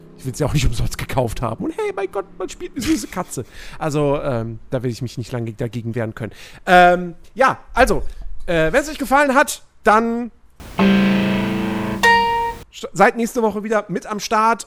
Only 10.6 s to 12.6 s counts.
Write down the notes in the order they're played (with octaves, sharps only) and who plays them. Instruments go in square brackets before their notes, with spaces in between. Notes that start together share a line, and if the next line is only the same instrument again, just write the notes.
[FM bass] G3 [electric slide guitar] A3 E4 C5
[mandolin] A#4 A#5